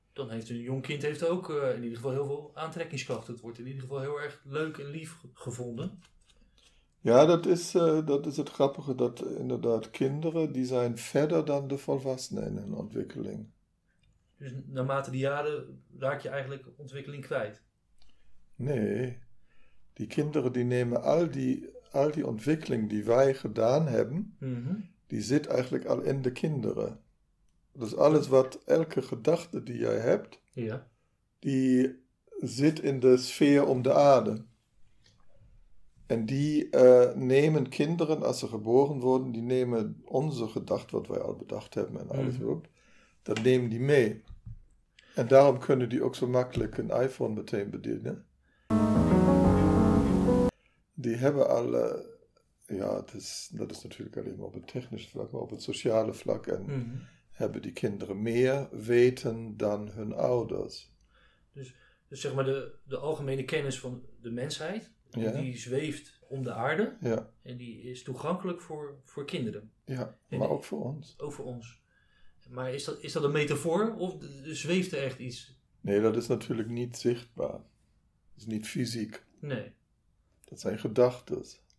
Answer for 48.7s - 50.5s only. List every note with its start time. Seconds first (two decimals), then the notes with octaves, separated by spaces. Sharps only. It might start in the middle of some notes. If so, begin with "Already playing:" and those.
Already playing: G#2 A3
48.78 D#4
48.95 E2
49.11 F#3
49.28 C#4
49.44 F#1
49.60 D#3
49.76 A3
49.93 C#2
50.09 F#3
50.26 B3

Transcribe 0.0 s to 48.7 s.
dan heeft een jong kind heeft ook eh, in ieder geval heel veel aantrekkingskracht. Het wordt in ieder geval heel erg leuk en lief ge- gevonden. Ja, dat is, eh, dat is het grappige, dat inderdaad kinderen, die zijn verder dan de volwassenen in hun ontwikkeling. Dus naarmate de jaren raak je eigenlijk ontwikkeling kwijt. Nee, die kinderen die nemen al die, al die ontwikkeling die wij gedaan hebben, Mhm. die zit eigenlijk al in de kinderen. Dus alles wat, elke gedachte die jij hebt, Ja. die zit in de sfeer om de aarde. En die eh, nemen kinderen, als ze geboren worden, die nemen onze gedachte, wat wij al bedacht hebben en alles Mhm. op, dat nemen die mee. En daarom kunnen die ook zo makkelijk een iPhone meteen bedienen.